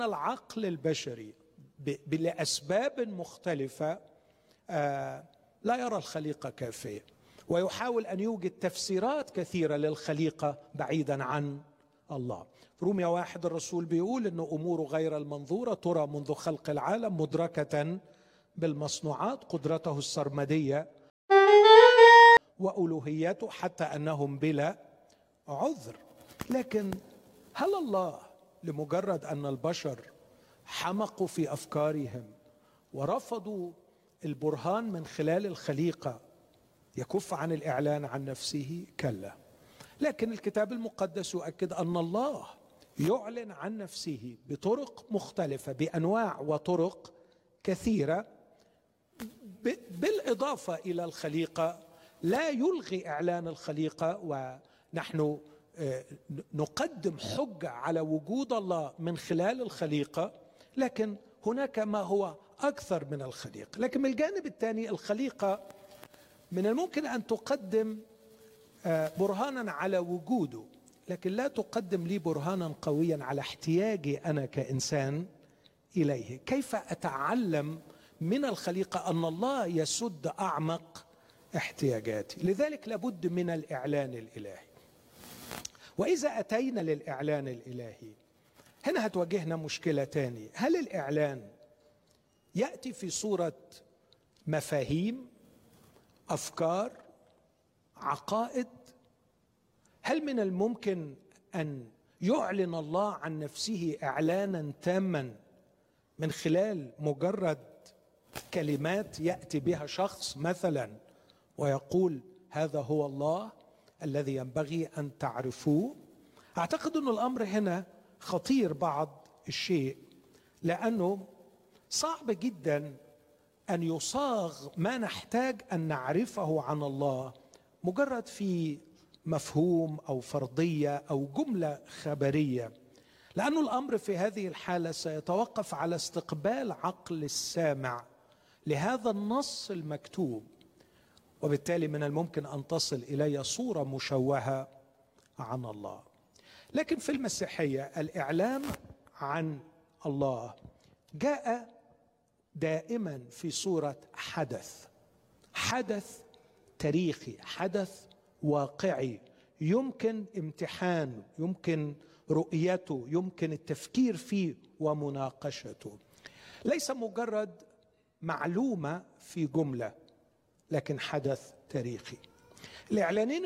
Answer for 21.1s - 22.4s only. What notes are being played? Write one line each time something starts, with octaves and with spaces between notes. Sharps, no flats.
G4
G#4
A4
A#4
B4
A#4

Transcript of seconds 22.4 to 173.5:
وألوهيته حتى أنهم بلا عذر. لكن هل الله لمجرد أن البشر حمقوا في أفكارهم ورفضوا البرهان من خلال الخليقة يكف عن الإعلان عن نفسه؟ كلا. لكن الكتاب المقدس يؤكد أن الله يعلن عن نفسه بطرق مختلفة بأنواع وطرق كثيرة بالإضافة إلى الخليقة. لا يلغي إعلان الخليقة ونحن آه، نقدم حجة على وجود الله من خلال الخليقة لكن هناك ما هو أكثر من الخليقه لكن من الجانب الثاني الخليقة من الممكن أن تقدم آه، برهانا على وجوده. لكن لا تقدم لي برهانا قويا على احتياجي أنا كإنسان إليه. كيف أتعلم من الخليقه أن الله يسد أعمق احتياجاتي؟ لذلك لابد من الإعلان الإلهي. وإذا أتينا للإعلان الإلهي هنا هتواجهنا مشكلة تاني. هل الإعلان يأتي في صورة مفاهيم أفكار عقائد؟ هل من الممكن أن يعلن الله عن نفسه إعلانا تاما من خلال مجرد كلمات يأتي بها شخص مثلا ويقول هذا هو الله الذي ينبغي أن تعرفوه؟ أعتقد أن الأمر هنا خطير بعض الشيء لأنه صعب جدا أن يصاغ ما نحتاج أن نعرفه عن الله مجرد في مفهوم أو فرضية أو جملة خبرية. لأن الأمر في هذه الحالة سيتوقف على استقبال عقل السامع لهذا النص المكتوب. وبالتالي من الممكن أن تصل إلي صورة مشوهة عن الله. لكن في المسيحية الإعلام عن الله جاء دائما في صورة حدث حدث تاريخي حدث واقعي. يمكن امتحانه يمكن رؤيته يمكن التفكير فيه ومناقشته. ليس مجرد معلومة في جملة لكن حدث تاريخي. الاعلانين